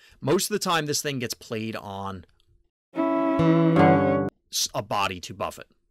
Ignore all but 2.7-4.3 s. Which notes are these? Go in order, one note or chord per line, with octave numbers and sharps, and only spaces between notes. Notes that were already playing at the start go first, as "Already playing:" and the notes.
C#4 E4
E3
G2 D3 C#4 C#5